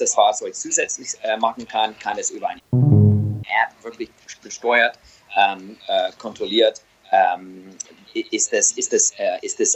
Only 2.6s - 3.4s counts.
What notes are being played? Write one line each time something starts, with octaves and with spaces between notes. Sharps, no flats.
B2
D3
G#2